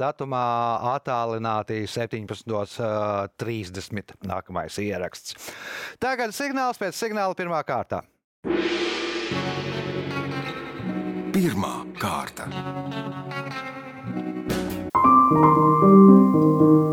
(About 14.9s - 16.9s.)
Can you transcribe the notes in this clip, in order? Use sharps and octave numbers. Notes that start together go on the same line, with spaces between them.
C6
C4 D6
D#3 A#5
C6
D#3
G3
C4
D#3
D#3